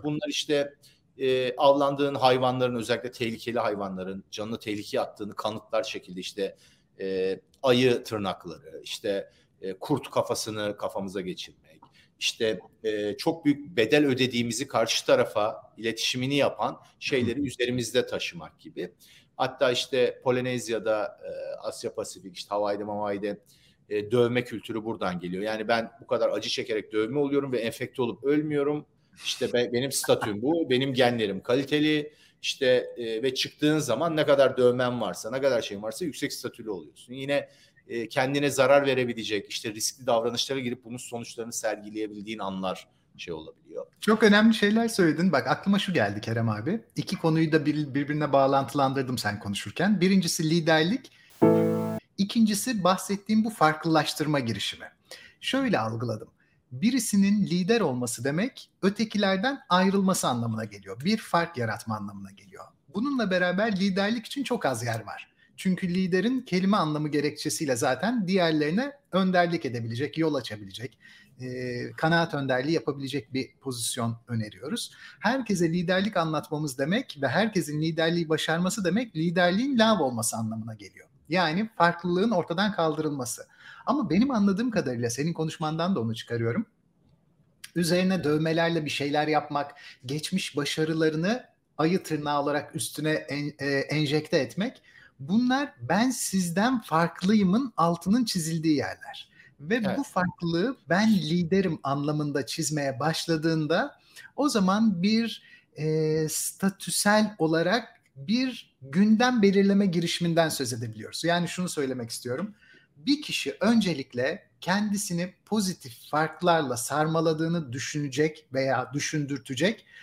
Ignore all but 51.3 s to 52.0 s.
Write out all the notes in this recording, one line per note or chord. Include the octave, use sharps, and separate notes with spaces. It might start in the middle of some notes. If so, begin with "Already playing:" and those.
A2 E3 A4